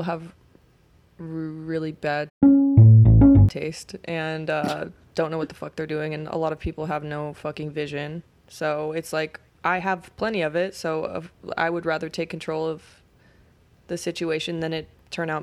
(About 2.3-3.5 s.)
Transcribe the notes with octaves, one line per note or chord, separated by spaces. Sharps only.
C#4
A2
A1
C#4
G1